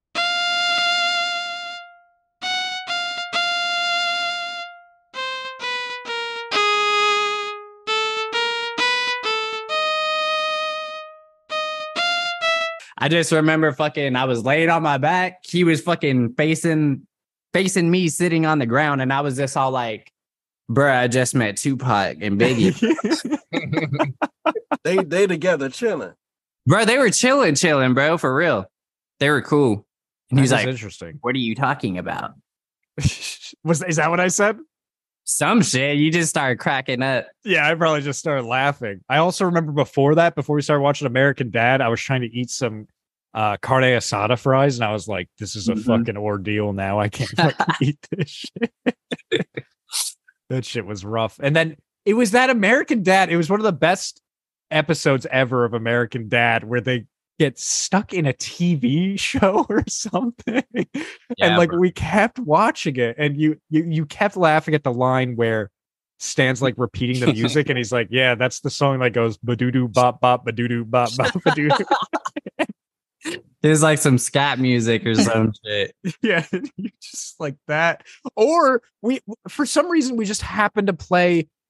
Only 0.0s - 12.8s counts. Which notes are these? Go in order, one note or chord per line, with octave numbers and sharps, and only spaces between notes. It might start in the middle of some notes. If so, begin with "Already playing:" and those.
F5
F#5
F5
F5
C5
B4
A#4
G#4
A4
A#4
B4
A4
D#5
D#5
F5
E5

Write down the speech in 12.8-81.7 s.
I just remember fucking, I was laying on my back. He was fucking facing, facing me sitting on the ground. And I was just all like, bruh, I just met Tupac and Biggie. They they together chilling. bro, they were chilling, chilling, bro, for real. They were cool. And he was like, interesting. what are you talking about? Was is that what I said? Some shit. You just started cracking up. Yeah, I probably just started laughing. I also remember before that, before we started watching American Dad, I was trying to eat some uh carne asada fries, and I was like, "This is a Mhm. fucking ordeal now. I can't fucking eat this shit." that shit was rough. And then it was that American Dad. It was one of the best episodes ever of American Dad, where they get stuck in a TV show or something. and like we kept watching it and you, you you kept laughing at the line where Stan's like repeating the music and he's like, Yeah, that's the song that goes badoo bop bop badoo bop bop badoo. There's like some scat music or some shit. yeah, you just like that. Or we for some reason we just happened to play